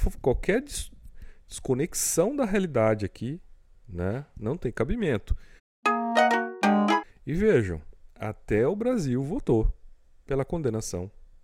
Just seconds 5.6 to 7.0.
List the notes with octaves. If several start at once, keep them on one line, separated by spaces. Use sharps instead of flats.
A#3 G#4
A#4 D#5 F#5
F#4 A#4
D3 G#3 G4
E4 G#4 B5